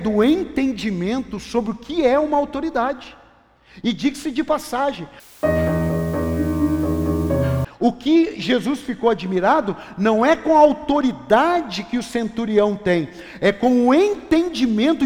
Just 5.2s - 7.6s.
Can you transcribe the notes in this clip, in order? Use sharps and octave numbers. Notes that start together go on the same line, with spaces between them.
E2 D#5
E2
E2
E2
D#3
D#3
E2
E2
C3 C#5